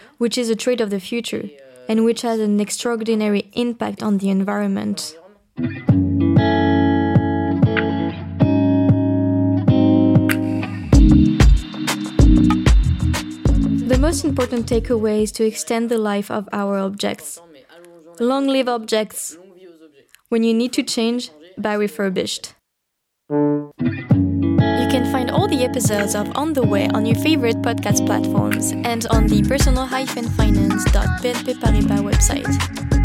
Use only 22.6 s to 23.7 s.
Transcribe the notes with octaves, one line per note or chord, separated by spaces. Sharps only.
D3